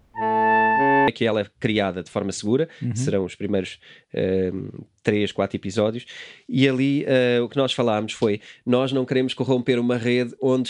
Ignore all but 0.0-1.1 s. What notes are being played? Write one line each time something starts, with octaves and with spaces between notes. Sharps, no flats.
A2 A3 A5
C#3